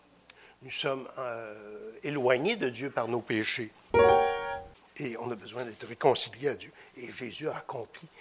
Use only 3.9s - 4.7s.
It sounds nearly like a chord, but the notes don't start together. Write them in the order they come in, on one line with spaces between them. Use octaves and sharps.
A#4 C#5 F#5 G5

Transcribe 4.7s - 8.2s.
et on a besoin d'être réconciliés à Dieu. Et Jésus a accompli